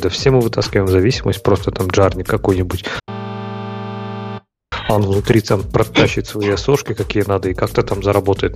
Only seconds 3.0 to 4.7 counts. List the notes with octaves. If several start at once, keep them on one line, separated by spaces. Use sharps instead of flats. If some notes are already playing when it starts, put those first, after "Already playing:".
A2 G3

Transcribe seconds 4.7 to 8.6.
а он внутри там протащит свои осошки, какие надо, и как-то там заработает.